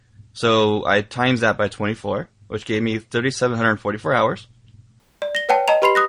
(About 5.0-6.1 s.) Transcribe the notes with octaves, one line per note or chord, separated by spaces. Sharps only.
D5
A#6 G7
B4 C#5 F#5 G5 A5
D#5 A5 A#5 F7
G4 B4 B5 C6 C7 F7
D#6 F#6 A#6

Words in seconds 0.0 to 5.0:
so I times that by 24, which gave me 3,744 hours.